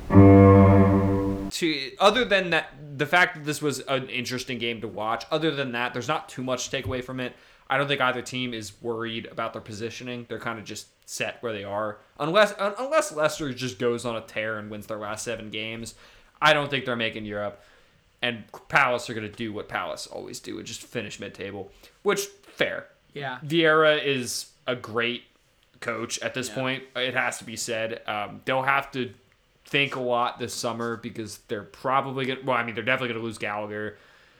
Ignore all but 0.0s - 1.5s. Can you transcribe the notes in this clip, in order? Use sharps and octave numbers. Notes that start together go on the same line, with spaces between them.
G2